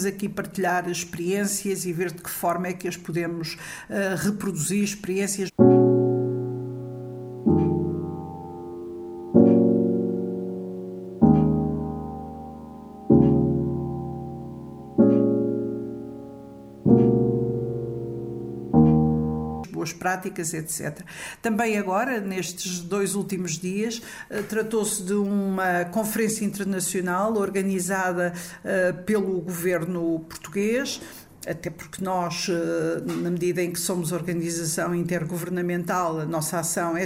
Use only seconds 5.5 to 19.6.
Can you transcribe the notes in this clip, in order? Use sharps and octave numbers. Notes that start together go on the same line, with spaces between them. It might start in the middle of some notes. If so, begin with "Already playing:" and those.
B2 G#3 C#4 F#4
F2 D#3 G#3
A#2 F#3 A#3 C#4
D#2 D#3 G#3 C#4
D#2 C#3 F3 G#3 D#4
A#2 G#3 C#4 G#4
C#2 B2 A#3
D#2 D#3 A#3